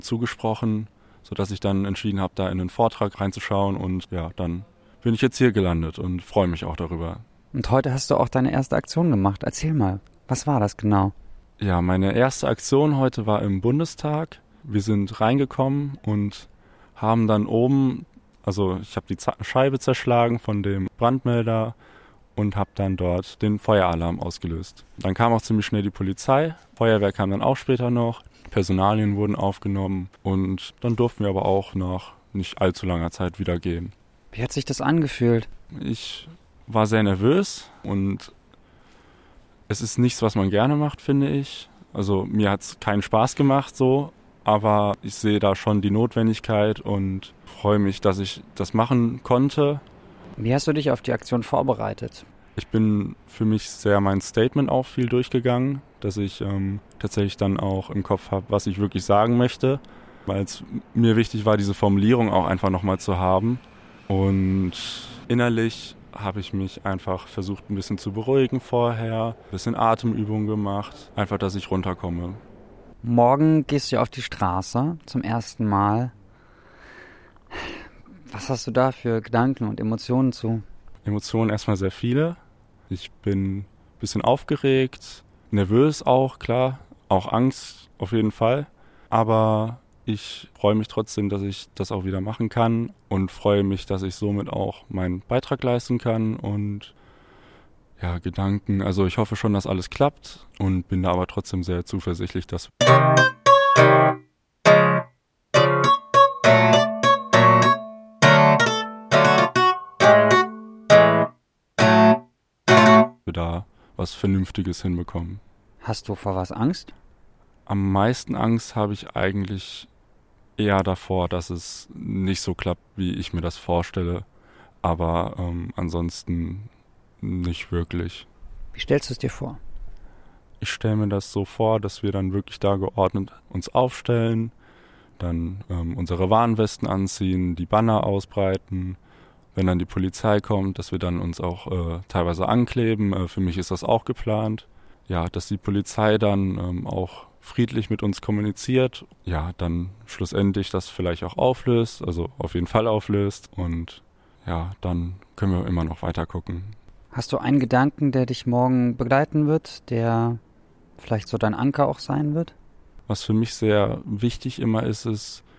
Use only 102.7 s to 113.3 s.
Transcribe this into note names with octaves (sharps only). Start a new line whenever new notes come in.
D5
C3 D#3 C#5
C5
C#5
C3 D#3 G3
C#3 F3 G#3
C#3 F3 D5
C#5
C#5
A#2 F#3 A3
D5
C#5
A#2 F#3 A3 C#5
C#5
D3 F#3 A3 A#4
A#4
A4
D3 F#3 A3 F4
F#4
F4
F#4
A2 E3 G#3 G4
F#4
A2 E3 G#3
A2 F#3 A3
A2 F#3 A3 F#4
F4
F#4